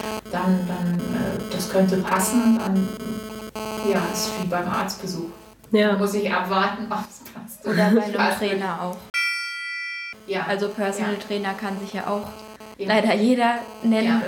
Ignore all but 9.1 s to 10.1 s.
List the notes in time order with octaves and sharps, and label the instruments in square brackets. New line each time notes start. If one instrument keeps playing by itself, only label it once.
[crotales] F6 B6 D7 E7